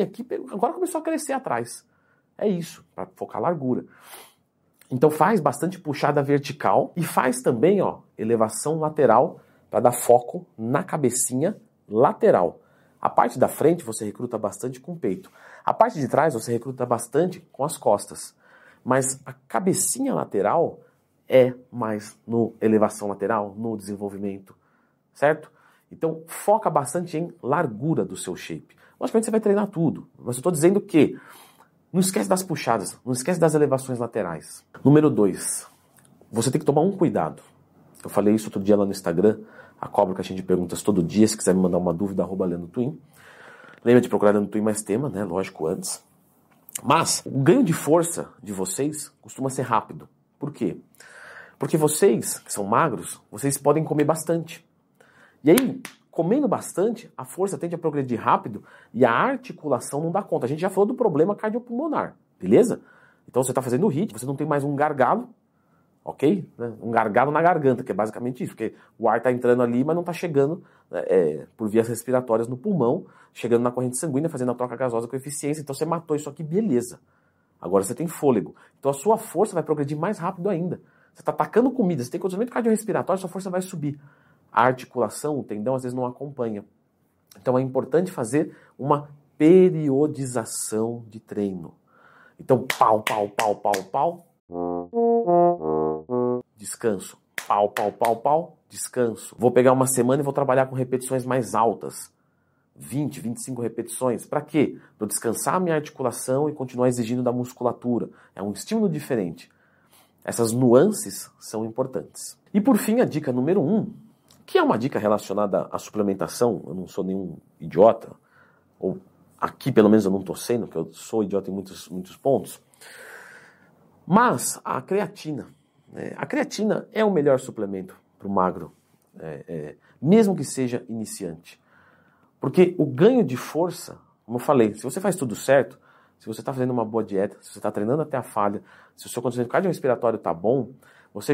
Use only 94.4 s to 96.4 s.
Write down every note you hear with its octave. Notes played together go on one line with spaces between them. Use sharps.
F2
A#3
F3
D#2
B2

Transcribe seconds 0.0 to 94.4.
aqui, agora começou a crescer atrás. É isso, para focar largura. Então faz bastante puxada vertical e faz também, ó, elevação lateral para dar foco na cabecinha lateral. A parte da frente você recruta bastante com o peito. A parte de trás você recruta bastante com as costas. Mas a cabecinha lateral é mais no elevação lateral, no desenvolvimento, certo? Então foca bastante em largura do seu shape. Logicamente você vai treinar tudo, mas eu estou dizendo que não esquece das puxadas, não esquece das elevações laterais. Número 2, você tem que tomar um cuidado. Eu falei isso outro dia lá no Instagram, a cobra caixinha de perguntas todo dia, se quiser me mandar uma dúvida, arroba Lendo Twin. Lembra de procurar Lendo Twin mais tema, né? Lógico, antes. Mas o ganho de força de vocês costuma ser rápido. Por quê? Porque vocês, que são magros, vocês podem comer bastante. E aí, comendo bastante, a força tende a progredir rápido e a articulação não dá conta. A gente já falou do problema cardiopulmonar, beleza? Então você está fazendo o HIIT, você não tem mais um gargalo, ok? Né? Um gargalo na garganta, que é basicamente isso, porque o ar está entrando ali, mas não está chegando né, é, por vias respiratórias no pulmão, chegando na corrente sanguínea, fazendo a troca gasosa com eficiência. Então você matou isso aqui, beleza. Agora você tem fôlego. Então a sua força vai progredir mais rápido ainda. Você está atacando comida, você tem condicionamento cardiorrespiratório, sua força vai subir. A articulação, o tendão, às vezes não acompanha. Então é importante fazer uma periodização de treino. Então, pau, pau, pau, pau, pau,